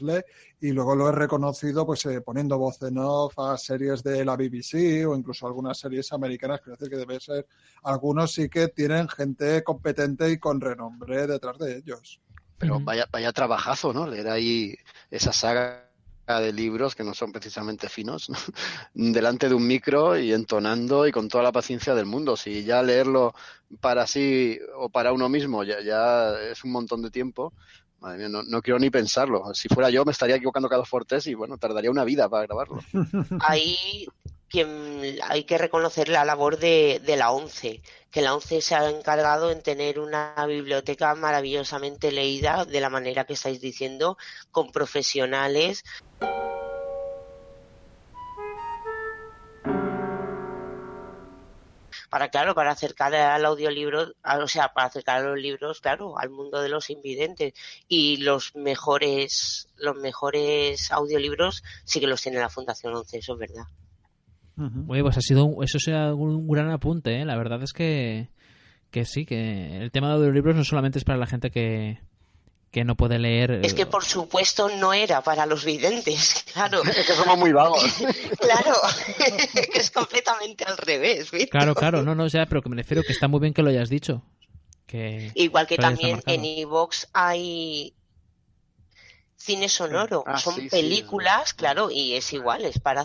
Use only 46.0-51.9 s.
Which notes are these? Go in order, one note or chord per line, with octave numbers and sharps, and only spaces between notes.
A#4 C#5 G5
B5
G#4
A#5
A4
E2 C#3 F#3 G3